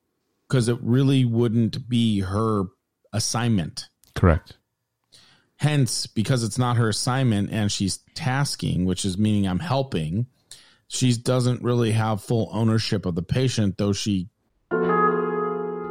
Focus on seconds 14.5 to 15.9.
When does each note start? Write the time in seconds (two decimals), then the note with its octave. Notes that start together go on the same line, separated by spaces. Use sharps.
14.71 F3 B3 F4 F#4 A4
14.89 G#4
15.07 G#4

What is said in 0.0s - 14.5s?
because it really wouldn't be her assignment. Correct. Hence, because it's not her assignment and she's tasking, which is meaning I'm helping, she doesn't really have full ownership of the patient, though she